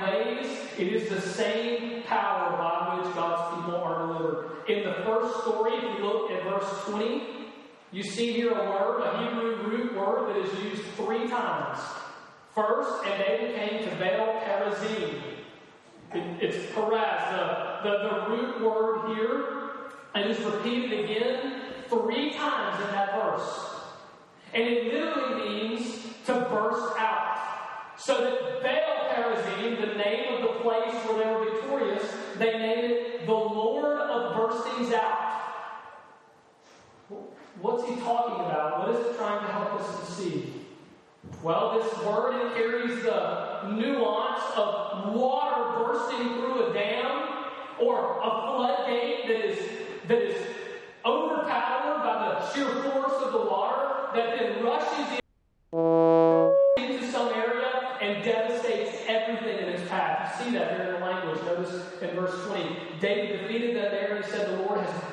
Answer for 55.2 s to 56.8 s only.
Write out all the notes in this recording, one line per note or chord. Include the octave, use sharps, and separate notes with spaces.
E3
C#5